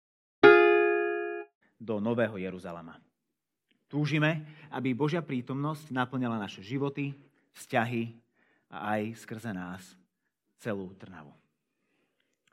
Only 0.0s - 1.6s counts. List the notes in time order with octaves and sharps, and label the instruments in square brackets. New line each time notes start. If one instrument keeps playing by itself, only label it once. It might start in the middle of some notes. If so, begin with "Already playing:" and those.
[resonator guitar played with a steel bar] F4 G#4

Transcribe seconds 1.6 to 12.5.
do Nového Jeruzalema. Túžime, aby Božia prítomnosť naplňala naše životy, vzťahy a aj skrze nás celú Trnavu.